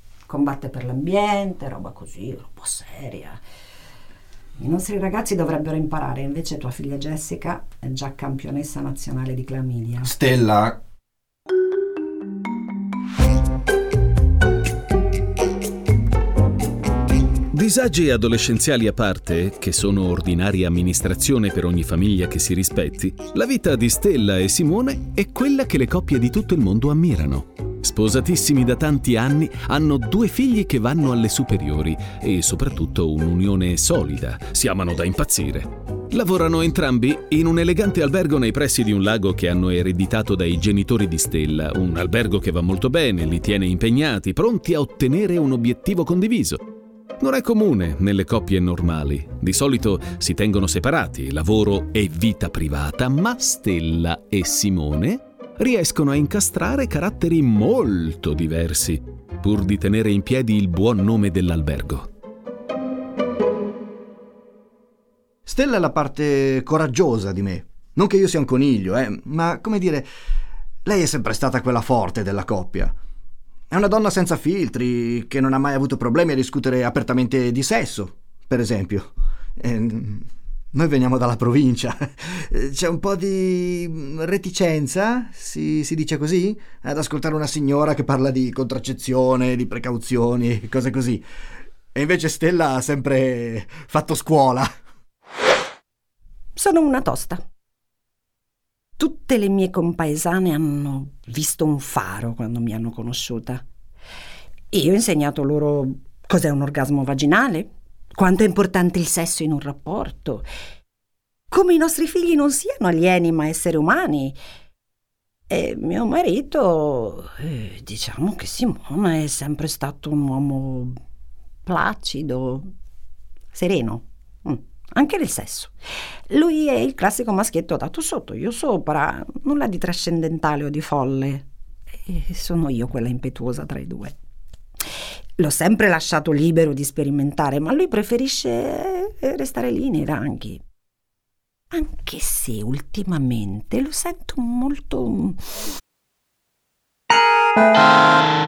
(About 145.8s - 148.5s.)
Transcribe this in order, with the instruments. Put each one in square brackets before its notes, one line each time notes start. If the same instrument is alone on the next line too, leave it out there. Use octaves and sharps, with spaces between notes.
[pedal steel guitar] G#4 A#5 [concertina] A#4 [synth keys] F#6 C#7
[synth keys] A3 [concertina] B4 G5
[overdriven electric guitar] D#3 A4 [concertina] C4 F5 G5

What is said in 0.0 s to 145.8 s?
combatte per l'ambiente, roba così, roba seria. I nostri ragazzi dovrebbero imparare, invece tua figlia Jessica è già campionessa nazionale di clamidia. Stella, Disagi adolescenziali a parte, che sono ordinaria amministrazione per ogni famiglia che si rispetti, la vita di Stella e Simone è quella che le coppie di tutto il mondo ammirano. Sposatissimi da tanti anni, hanno due figli che vanno alle superiori e soprattutto un'unione solida, si amano da impazzire. Lavorano entrambi in un elegante albergo nei pressi di un lago che hanno ereditato dai genitori di Stella, un albergo che va molto bene, li tiene impegnati, pronti a ottenere un obiettivo condiviso. Non è comune nelle coppie normali. Di solito si tengono separati, lavoro e vita privata, ma Stella e Simone riescono a incastrare caratteri molto diversi, pur di tenere in piedi il buon nome dell'albergo. Stella è la parte coraggiosa di me. Non che io sia un coniglio, eh, ma come dire, lei è sempre stata quella forte della coppia. È una donna senza filtri, che non ha mai avuto problemi a discutere apertamente di sesso, per esempio. Eh, noi veniamo dalla provincia. C'è un po' di reticenza, si, si, dice così, ad ascoltare una signora che parla di contraccezione, di precauzioni, cose così. E invece Stella ha sempre fatto scuola. Sono una tosta. Tutte le mie compaesane hanno visto un faro quando mi hanno conosciuta. Io ho insegnato loro cos'è un orgasmo vaginale, quanto è importante il sesso in un rapporto, come i nostri figli non siano alieni ma esseri umani. E mio marito, eh, diciamo che Simone è sempre stato un uomo placido, sereno, mm, anche nel sesso. Lui è il classico maschietto dato sotto, io sopra, nulla di trascendentale o di folle. E sono io quella impetuosa tra i due. L'ho sempre lasciato libero di sperimentare, ma lui preferisce eh, restare lì nei ranghi. Anche se ultimamente lo sento molto mm,